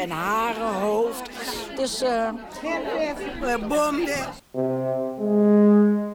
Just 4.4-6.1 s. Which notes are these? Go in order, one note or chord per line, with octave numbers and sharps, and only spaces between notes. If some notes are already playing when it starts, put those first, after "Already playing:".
C3
G#3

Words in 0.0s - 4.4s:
En haren, hoofd. Dus... eh, Eh, Boom, de